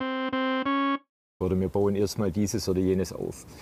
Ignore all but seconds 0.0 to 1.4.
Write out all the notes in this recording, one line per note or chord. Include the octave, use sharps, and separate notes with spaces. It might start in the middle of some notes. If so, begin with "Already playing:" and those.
C4
C4
C#4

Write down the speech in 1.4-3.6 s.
oder wir bauen erstmal dieses oder jenes auf.